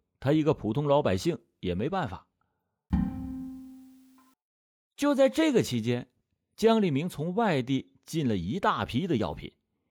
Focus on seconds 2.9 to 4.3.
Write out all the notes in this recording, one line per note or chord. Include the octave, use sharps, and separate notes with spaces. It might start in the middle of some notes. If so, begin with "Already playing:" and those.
C4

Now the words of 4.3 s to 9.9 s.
就在这个期间，江立明从外地进了一大批的药品，